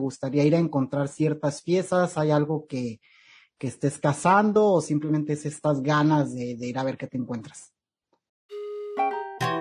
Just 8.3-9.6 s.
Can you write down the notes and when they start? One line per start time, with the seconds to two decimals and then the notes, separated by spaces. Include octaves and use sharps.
8.50 G#4
8.97 C#4 E5 G5
9.11 G4 A#5
9.41 E3 F#4 G4 C#5 C6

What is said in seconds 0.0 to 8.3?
gustaría ir a encontrar ciertas piezas? ¿Hay algo que, que estés cazando o simplemente es estas ganas de, ir a ver qué te encuentras?